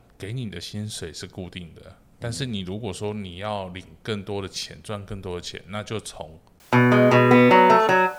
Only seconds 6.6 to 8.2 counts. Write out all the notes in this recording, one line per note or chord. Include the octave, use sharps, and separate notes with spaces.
B2
G#3
B2
B3
F#3
A3
F#3